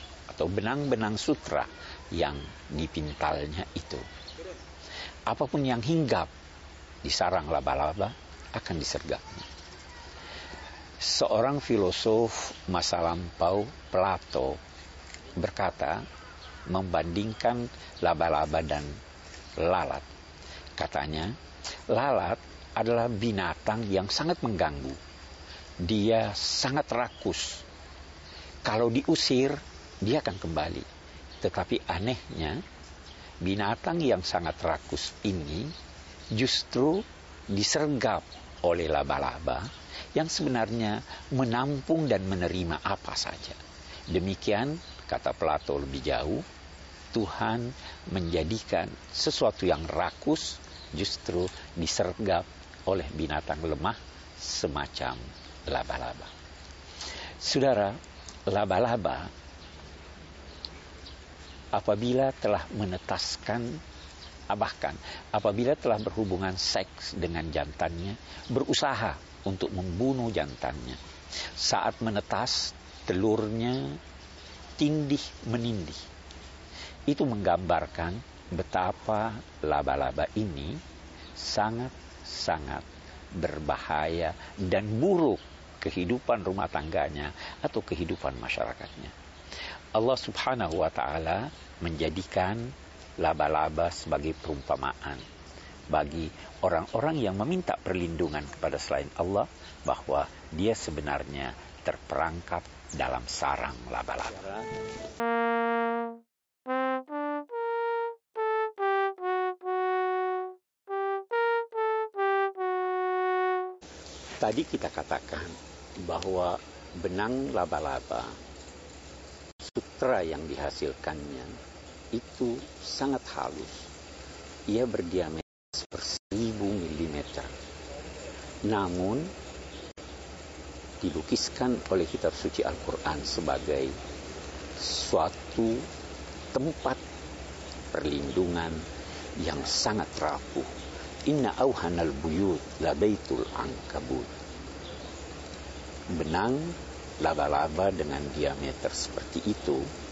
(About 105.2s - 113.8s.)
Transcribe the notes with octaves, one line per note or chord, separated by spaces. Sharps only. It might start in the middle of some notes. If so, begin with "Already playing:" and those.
Already playing: A#3
C4
D4
A#4
A4
G4
F#4
F#4
G4
A#4
A4
G4
F#4